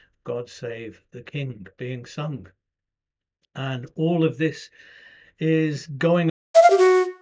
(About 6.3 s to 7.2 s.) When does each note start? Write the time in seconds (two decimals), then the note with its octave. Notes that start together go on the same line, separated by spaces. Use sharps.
6.55 E5
6.63 F5
6.70 G4
6.78 F#4